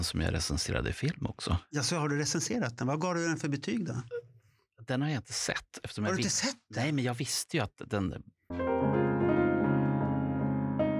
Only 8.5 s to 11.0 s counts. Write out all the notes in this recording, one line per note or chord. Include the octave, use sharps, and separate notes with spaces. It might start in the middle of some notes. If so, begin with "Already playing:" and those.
Already playing: F2
C5
G4 A#4
C#3 G#3
F4 G#4
F2 F4
D#4
F4
C#3 G#3
F2
C#3 G#3
D#4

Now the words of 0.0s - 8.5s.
som jag recenserade film också. Ja, så har du recenserat den? Vad gav du den för betyg då? Den har jag inte sett. Eftersom Har jag du inte sett den? Nej, men jag visste ju att den...